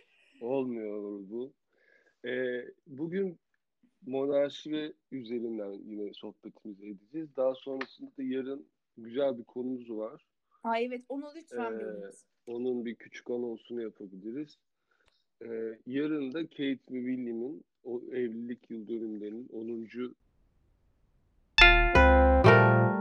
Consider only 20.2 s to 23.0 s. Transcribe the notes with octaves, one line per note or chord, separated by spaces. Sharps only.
D#1 F4 A5
C#2 C4 B4
A#2 F3 G3 A3 A#4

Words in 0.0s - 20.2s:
olmuyor bu. E, bugün monarşi ve üzerinden yine sohbetimizi edeceğiz. Daha sonrasında da yarın güzel bir konumuz var. Ay evet onu lütfen Ee. Onun bir küçük anonsunu yapabiliriz. Ee, yarın da Kate ve William'ın o evlilik yıl dönümlerinin 10.